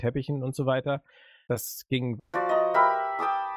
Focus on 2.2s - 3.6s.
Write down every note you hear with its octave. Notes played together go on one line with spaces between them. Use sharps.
F3 F#4 D5
D#5 A#5
G4 A#4 E5 B5
G5 A5 D6 D#6